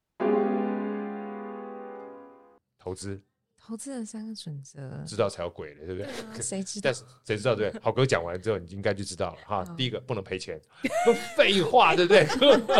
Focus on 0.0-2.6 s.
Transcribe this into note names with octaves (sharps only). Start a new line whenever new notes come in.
G#3 B3 C#4 F4 G4 G#4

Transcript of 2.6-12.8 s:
投资，投资的三个准则，知道才有鬼了，对不对？谁、啊、知道？但是谁知道？对，好哥讲完之后，你应该就知道了哈。第一个不能赔钱，废话，对不对？